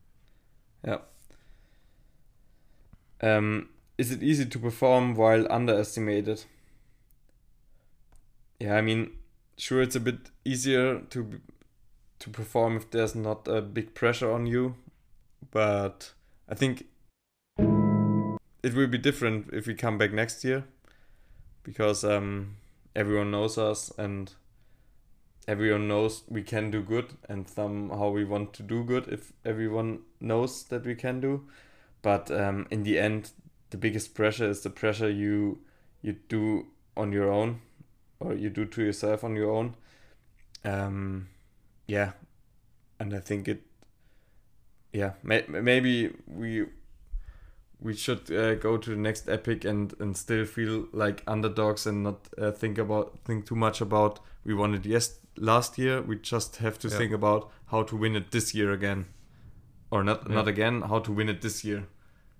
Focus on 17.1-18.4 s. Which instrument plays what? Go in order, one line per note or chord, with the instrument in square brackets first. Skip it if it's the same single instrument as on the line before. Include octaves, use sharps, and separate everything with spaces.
[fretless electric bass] A2 D#3 G#3 [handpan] D3 F3 E4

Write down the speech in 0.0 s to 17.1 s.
Yeah. Um, is it easy to perform while underestimated? Yeah, I mean, sure, it's a bit easier to to perform if there's not a big pressure on you, but I think